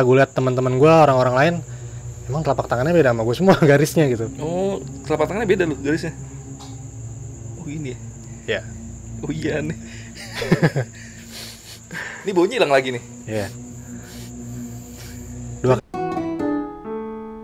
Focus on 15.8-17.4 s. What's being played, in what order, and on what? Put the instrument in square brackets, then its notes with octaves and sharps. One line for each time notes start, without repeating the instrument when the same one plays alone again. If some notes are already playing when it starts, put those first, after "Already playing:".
[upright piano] E3 [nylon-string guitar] F#4
[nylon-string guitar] F#4
E4
[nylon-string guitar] D4 [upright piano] G#4
[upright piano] A3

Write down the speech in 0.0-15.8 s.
gue lihat teman-teman gue orang-orang lain emang telapak tangannya beda sama gue semua garisnya gitu. Oh telapak tangannya beda lu garisnya. Oh ini ya? Ya oh iya nih. Ini baunya hilang lagi nih. Ya dua